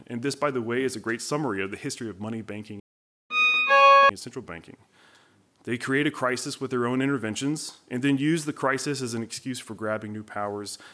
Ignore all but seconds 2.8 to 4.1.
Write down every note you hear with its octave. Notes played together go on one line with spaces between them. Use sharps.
D#6
C#5 G#5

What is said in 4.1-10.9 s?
and central banking. They create a crisis with their own interventions and then use the crisis as an excuse for grabbing new powers